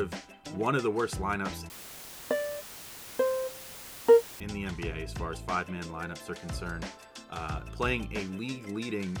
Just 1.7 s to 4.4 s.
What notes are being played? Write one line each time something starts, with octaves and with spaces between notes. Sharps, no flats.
D5
C5
A#4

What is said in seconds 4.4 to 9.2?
in the NBA as far as five-man lineups are concerned. Uh, playing a league leading